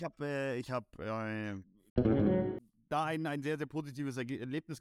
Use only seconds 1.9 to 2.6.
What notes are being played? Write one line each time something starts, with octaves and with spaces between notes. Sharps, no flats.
B2
A2
C#3
G#2
F#3